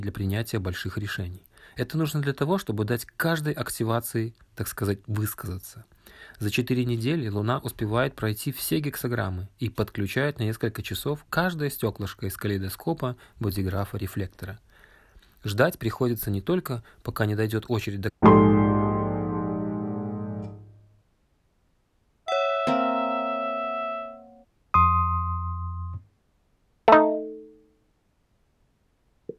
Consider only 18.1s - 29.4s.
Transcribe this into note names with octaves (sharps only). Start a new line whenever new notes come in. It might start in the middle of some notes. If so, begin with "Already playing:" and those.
A#1 G#2 G#3 G4 A4 C6
C#5 E5 F#5
A#3 C4
F2 C6 D#6
A3 D#4